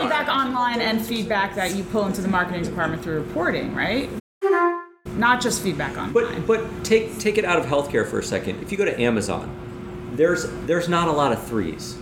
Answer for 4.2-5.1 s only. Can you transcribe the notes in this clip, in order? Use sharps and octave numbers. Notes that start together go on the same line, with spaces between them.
G4
F4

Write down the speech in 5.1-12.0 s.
Not just feedback online. But but take take it out of healthcare for a second. If you go to Amazon, there's there's not a lot of threes.